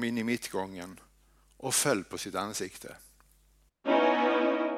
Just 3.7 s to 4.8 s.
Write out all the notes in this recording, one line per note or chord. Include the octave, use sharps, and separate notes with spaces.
B3 C#4 D#4 E4 D#5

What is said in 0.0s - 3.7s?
in i mittgången och föll på sitt ansikte